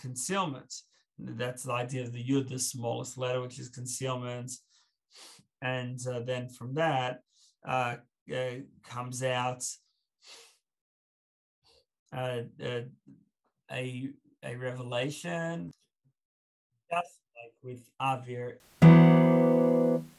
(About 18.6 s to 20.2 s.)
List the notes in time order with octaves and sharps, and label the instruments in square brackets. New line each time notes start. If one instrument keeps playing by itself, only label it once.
[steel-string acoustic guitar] E3 F#3 B3 B4 C5 D5